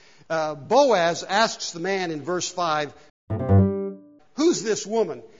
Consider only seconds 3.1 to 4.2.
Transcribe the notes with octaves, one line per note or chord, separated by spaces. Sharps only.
A2
C3
G2
G3